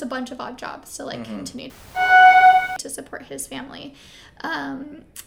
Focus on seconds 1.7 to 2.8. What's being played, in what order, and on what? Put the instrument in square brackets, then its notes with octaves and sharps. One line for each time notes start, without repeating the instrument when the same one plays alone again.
[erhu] F#5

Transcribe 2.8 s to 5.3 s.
to support his family. Um,